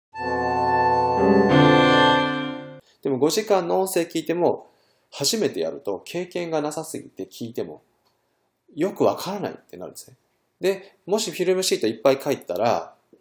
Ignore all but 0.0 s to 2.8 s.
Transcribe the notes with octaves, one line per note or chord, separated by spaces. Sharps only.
F2 B2 A5
G3 G#3 C#4
D3 C4 D4 F4 C5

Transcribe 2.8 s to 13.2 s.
でも5時間の音声聞いても、初めてやると経験がなさすぎて聞いても、よくわからないってなるんですね。で、もしフィルムシートいっぱい書いたら、